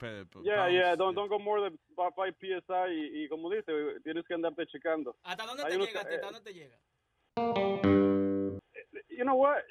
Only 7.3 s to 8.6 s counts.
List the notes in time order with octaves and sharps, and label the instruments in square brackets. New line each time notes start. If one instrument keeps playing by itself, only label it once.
[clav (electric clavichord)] A#3
G3
G2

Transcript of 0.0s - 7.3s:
Yeah, pounds. yeah, don't, don't go more than 5 PSI y, y como dice, tienes que andarte checando. ¿Hasta dónde Hay te llega? eh, ¿Hasta dónde te llega?